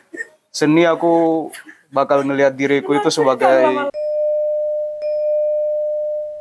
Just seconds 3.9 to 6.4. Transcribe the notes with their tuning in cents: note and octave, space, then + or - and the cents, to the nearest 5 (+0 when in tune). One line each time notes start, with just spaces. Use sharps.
D5 +45
D5 +45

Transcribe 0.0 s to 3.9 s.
seni aku bakal ngelihat diriku itu sebagai